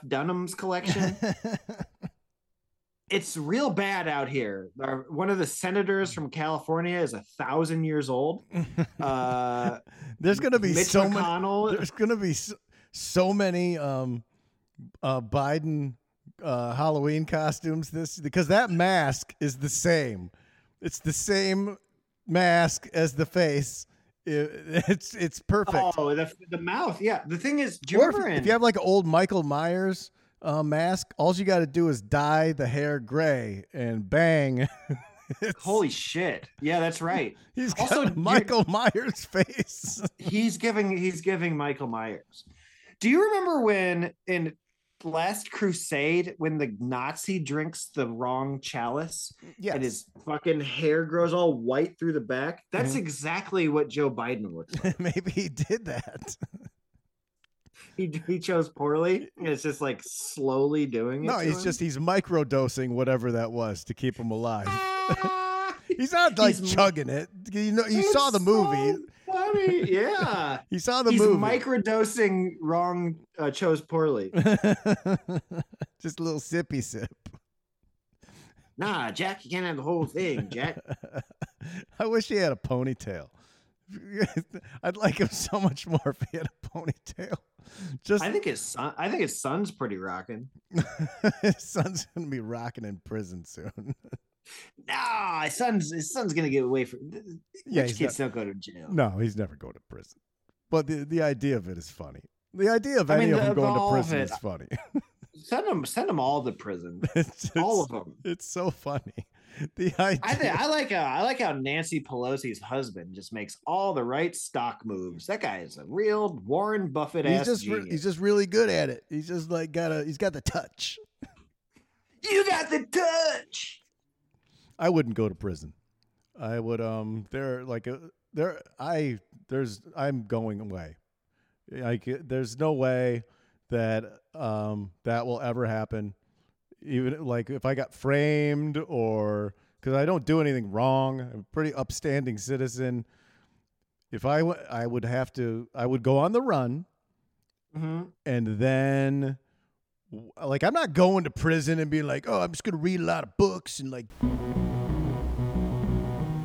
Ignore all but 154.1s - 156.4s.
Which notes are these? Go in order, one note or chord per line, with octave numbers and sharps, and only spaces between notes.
B1 B3
B2
B1 F#3
B2
B1 D#3
B2
B1
B2
B1 F#3
B2
G#3
B1 F#3
B2
D#3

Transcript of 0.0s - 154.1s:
Dunham's collection. it's real bad out here. Our, one of the senators from California is a thousand years old. Uh, there's going to be Mitch so many. There's going to be so, so many um, uh, Biden uh, Halloween costumes this because that mask is the same. It's the same mask as the face. It- it's it's perfect. Oh, the, the mouth. Yeah. The thing is, do you if, if you have like an old Michael Myers uh, mask, all you got to do is dye the hair gray and bang. Holy shit? Yeah, that's right. he's also, Michael Myers face. he's giving he's giving Michael Myers. Do you remember when in Last Crusade when the Nazi drinks the wrong chalice yes. and his fucking hair grows all white through the back? That's Mhm. exactly what Joe Biden looks like. Maybe he did that. he he chose poorly it's just like slowly doing it. No, he's him. just he's microdosing whatever that was to keep him alive. He's not like He's- chugging it. You know, you saw the so Yeah. He saw the he's movie. microdosing wrong uh, chose poorly. Just a little sippy sip. Nah, Jack, you can't have the whole thing, Jack. I wish he had a ponytail. I'd like him so much more if he had a ponytail. Just I think his son I think his son's pretty rocking. his son's gonna be rocking in prison soon. Nah, his son's his son's gonna get away from Yeah, rich kids don't go to jail. No, he's never going to prison. But the the idea of it is funny. The idea of I any mean, of them going to prison is funny. Send them send them all to prison. it's, it's, all of them. It's so funny. The idea. I think I like how I like how Nancy Pelosi's husband just makes all the right stock moves. That guy is a real Warren Buffett he's ass just re- he's just really good at it. He's just like got a he's got the touch. you got the touch. I wouldn't go to prison. I would um there like a there I there's I'm going away. Like there's no way that um that will ever happen. Even like if I got framed or because I don't do anything wrong, I'm a pretty upstanding citizen. If I w- I would I would have to I would go on the run Mhm. and then like I'm not going to prison and being like, oh, I'm just gonna read a lot of books and like